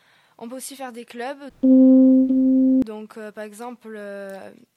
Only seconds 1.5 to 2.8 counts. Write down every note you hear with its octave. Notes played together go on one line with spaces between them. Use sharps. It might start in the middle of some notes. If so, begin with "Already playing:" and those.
C4
C4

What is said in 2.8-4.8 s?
Donc, euh, par exemple, euh,